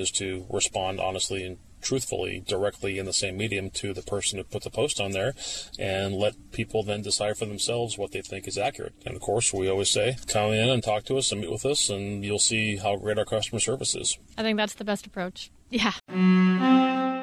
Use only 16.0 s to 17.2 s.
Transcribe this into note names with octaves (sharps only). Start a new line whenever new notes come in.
F#3
C4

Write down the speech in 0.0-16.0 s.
is to respond honestly and truthfully directly in the same medium to the person who put the post on there and let people then decide for themselves what they think is accurate. And of course, we always say, come in and talk to us and meet with us, and you'll see how great our customer service is. I think that's the best approach. Yeah.